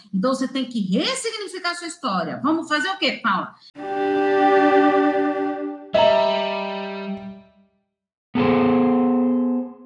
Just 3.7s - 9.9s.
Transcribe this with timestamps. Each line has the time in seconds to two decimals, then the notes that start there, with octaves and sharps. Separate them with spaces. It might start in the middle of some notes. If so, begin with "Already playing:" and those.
3.80 D4 G4
5.94 G3 D#5 E5 A#5
8.35 B3 G#4 A4 C5